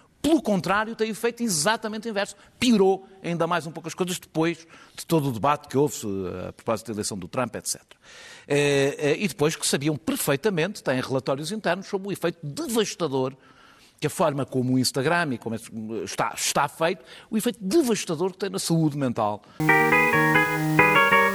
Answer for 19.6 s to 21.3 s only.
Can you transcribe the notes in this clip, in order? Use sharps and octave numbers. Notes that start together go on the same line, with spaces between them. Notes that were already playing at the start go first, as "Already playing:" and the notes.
Already playing: D#3
G4 A#4
A#3
G#4 B4
D#3 A#4 C#5
G#4 B4
D#3
G3 G#4 B4
A#4 C#5
G3 A#4 C#5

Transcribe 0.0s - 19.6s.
pelo contrário, tem efeito exatamente inverso. Piorou ainda mais um pouco as coisas depois de todo o debate que houve a propósito da eleição do Trump, etc. Eh, eh, e depois que sabiam perfeitamente, têm relatórios internos sobre o efeito devastador que a forma como o Instagram e como está, está feito, o efeito devastador que tem na saúde mental